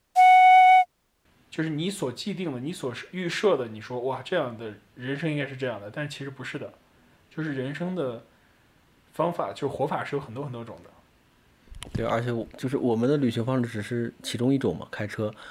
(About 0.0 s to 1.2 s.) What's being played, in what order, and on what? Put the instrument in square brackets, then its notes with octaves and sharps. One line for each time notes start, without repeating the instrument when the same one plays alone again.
[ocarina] F#5